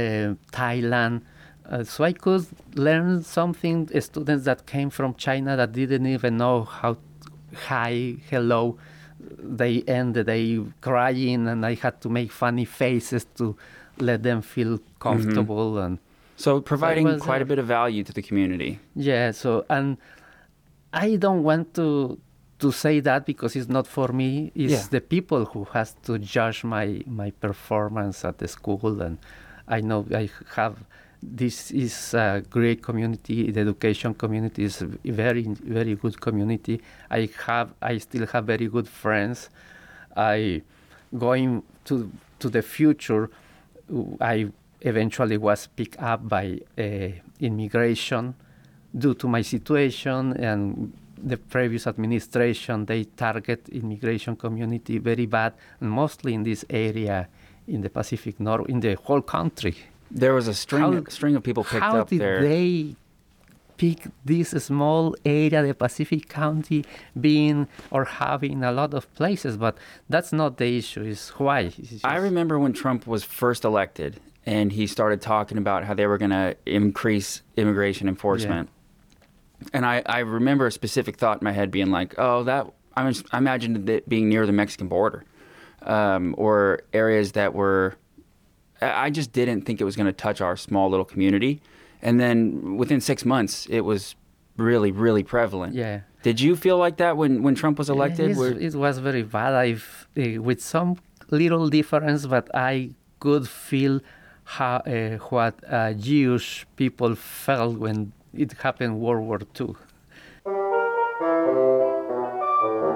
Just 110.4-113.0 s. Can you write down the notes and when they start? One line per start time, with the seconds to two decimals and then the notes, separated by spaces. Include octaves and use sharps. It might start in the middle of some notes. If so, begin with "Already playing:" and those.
110.46 G3
110.72 A#4
110.96 A#4
111.20 E3
111.45 C3
111.79 E4
112.09 B2
112.23 F#4
112.41 D6
112.61 A2
112.81 D#2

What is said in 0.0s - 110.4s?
Thailand. Uh, so I could learn something. uh, Students that came from China that didn't even know how hi, hello. They end the day crying, and I had to make funny faces to let them feel comfortable. And So providing was, quite a uh, bit of value to the community. yeah, so and I don't want to to say that because it's not for me. It's Yeah. the people who has to judge my my performance at the school, and I know I have. This is a great community. The education community is a very very good community. I have I still have very good friends. I going to to the future. I eventually was picked up by uh, immigration due to my situation and the previous administration. They target immigration community very bad, mostly in this area in the Pacific North, in the whole country. There was a string How- string of people picked up there. How did they pick this small area, the Pacific County, being or having a lot of places? But that's not the issue. Is why? I remember when Trump was first elected and he started talking about how they were going to increase immigration enforcement. And I, I remember a specific thought in my head being like, oh, that, I, was, I imagined it being near the Mexican border um, or areas that were, I just didn't think it was going to touch our small little community. And then within six months, it was really, really prevalent. Yeah. Did you feel like that when, when Trump was elected? Were- it was very bad. I, uh, with some little difference, but I could feel how uh, what uh, Jewish people felt when it happened World War II.